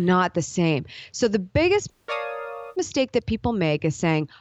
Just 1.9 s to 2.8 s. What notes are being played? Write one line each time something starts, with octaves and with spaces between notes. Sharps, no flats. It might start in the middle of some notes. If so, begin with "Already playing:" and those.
A#4 C#5 D5 F5 A5 D#6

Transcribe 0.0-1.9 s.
not the same. So the biggest